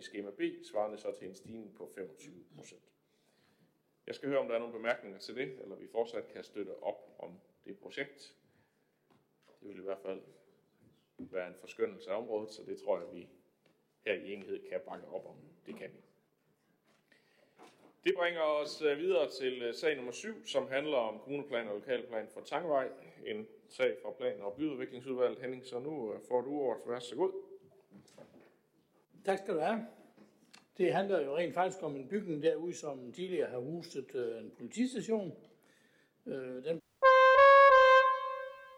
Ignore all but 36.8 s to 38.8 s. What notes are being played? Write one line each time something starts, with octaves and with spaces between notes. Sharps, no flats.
C5
C#5
C5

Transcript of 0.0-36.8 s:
skema B, svarende så til en stigning på 25 procent. Jeg skal høre, om der er nogle bemærkninger til det, eller vi fortsat kan støtte op om det projekt. Det vil i hvert fald være en forskyndelse af området, så det tror jeg, vi her i enighed kan bakke op om. Det kan vi. Det bringer os øh, videre til øh, sag nummer 7, som handler om kommuneplan og lokalplan for Tangvej. En sag fra plan- og byudviklingsudvalget, Henning. Så nu øh, får du ordet. Vær så god. Tak skal du have. Det handler jo rent faktisk om en bygning derude, som tidligere har huset en politistation. Den